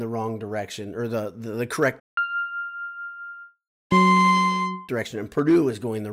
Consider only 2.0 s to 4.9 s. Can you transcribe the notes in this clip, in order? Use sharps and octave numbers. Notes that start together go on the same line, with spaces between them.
F6
F#3 C6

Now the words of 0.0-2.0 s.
the wrong direction or the, the, the correct